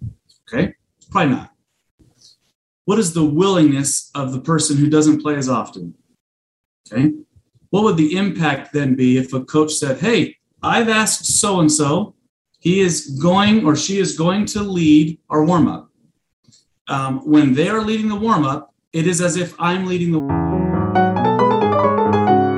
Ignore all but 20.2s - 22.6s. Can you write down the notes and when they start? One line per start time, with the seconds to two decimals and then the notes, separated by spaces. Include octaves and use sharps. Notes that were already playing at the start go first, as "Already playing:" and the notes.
Already playing: C#3
20.29 E2
20.52 F#3
20.73 G#2
20.95 F#3 F#4 F#5
21.16 B2 G#5
21.24 A4 A5
21.39 G#3 B4 B5
21.50 A4 A5
21.61 G#2 G#4 G#5
21.72 D5 D6
21.79 B5
21.83 G#3 C#5 C#6
21.98 A4 A5
22.06 G#2
22.13 G#4 G#5
22.27 C#3 F#4 F#5